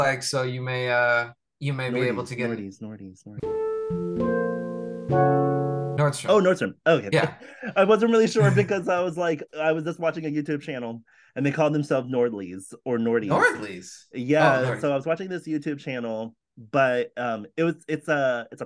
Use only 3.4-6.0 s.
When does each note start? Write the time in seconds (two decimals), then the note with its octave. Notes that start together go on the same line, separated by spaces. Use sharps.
3.43 A4
3.90 F3
4.16 A#3 C5
5.09 C#3 F4 A4 C#5 F#5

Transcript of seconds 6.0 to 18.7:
Nordstrom. Oh, Nordstrom. Okay. Yeah. I wasn't really sure because I was like, I was just watching a YouTube channel and they called themselves Nordleys or Nordies. Nordly's. Yeah. Oh, Nordies. so I was watching this YouTube channel, but um, it was it's a it's a